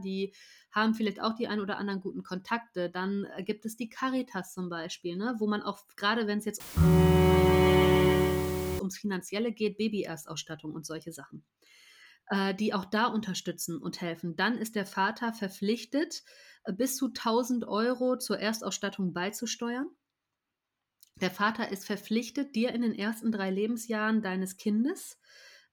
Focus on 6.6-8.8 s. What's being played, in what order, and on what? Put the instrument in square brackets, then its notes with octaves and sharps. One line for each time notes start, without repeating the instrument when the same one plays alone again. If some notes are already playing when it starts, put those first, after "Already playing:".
[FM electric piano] E2 [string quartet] D3 F#3